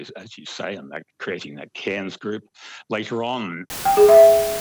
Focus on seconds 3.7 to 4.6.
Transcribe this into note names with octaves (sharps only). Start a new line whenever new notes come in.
G5
G#4
E5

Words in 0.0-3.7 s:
as, as you say, on that, creating that Cairns group. Later on,